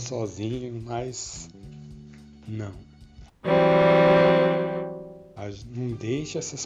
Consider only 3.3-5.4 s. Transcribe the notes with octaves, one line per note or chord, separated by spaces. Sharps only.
E3 F#3 G3 C4